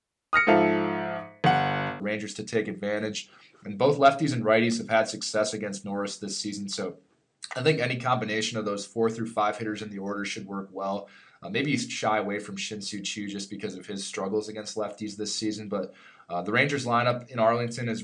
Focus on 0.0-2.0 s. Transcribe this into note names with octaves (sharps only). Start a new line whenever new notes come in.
D#6 F6 A#6 C#7
G#2 F3 A4 E5 F5
G1 F#5